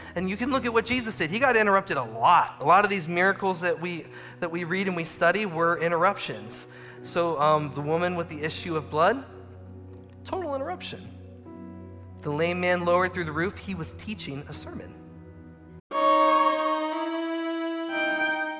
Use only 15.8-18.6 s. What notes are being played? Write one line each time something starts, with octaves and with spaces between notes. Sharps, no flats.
D#4 C#5
D#4
E4
D#4 G5